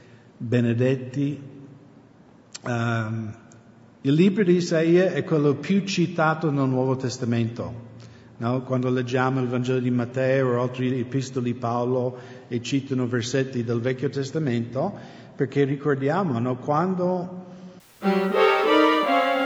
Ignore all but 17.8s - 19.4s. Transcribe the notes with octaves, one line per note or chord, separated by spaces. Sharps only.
F#3 G3 G4
G4 A4 A#4 C5 C#5 D#5
D#4 A#4 D5 B5
C4 C#4 C#5 F5